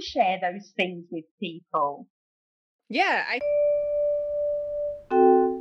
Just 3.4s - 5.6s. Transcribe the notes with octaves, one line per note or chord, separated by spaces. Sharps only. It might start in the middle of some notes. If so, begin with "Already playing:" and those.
D5
C4 F#4 A4 G5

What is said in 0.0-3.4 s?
share those things with people. Yeah, I